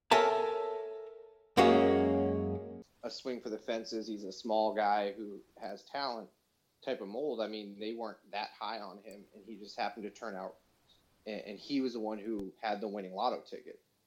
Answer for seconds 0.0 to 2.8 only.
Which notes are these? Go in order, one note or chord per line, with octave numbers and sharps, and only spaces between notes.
A4 A#4 C#5 E5 G#5 A5
F#2 G#3 A#3 C#4 F#4